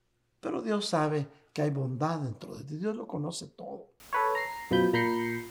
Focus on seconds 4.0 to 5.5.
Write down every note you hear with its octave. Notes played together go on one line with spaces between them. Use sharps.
A4 B4 C#5
A#5 C7
F#2 B2 F3 B5 G6
A#2 A#5 B5 G6 C7 C#7